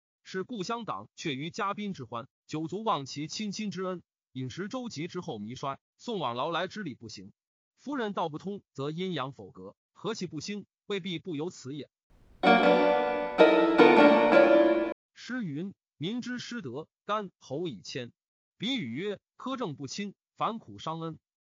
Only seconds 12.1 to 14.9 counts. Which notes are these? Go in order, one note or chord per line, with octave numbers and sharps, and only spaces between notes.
F#3 A#3 C4 D4 F#4
B3 D4
D#4 E4 A4 A#4 D#5
D#3 B3 F4 A4 A#4
A3 A#3 D4 G#4 A#4
E4 F4 C#5 D5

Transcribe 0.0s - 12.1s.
使故乡党却于嘉宾之欢，酒足忘其亲亲之恩，饮食周急之后弥衰，送往劳来之礼不行。夫人道不通，则阴阳否格。”何其不兴，未必不由此也。